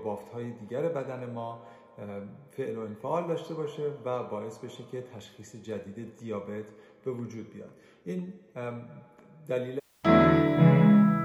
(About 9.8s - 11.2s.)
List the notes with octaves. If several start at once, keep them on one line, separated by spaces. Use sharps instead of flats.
E2 D3 F#3 A3 E4
C#3 E3 G#3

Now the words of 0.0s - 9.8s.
بافت های دیگر بدن ما فعل و انفعال داشته باشه و باعث بشه که تشخیص جدید دیابت به وجود بیاد. این دلیل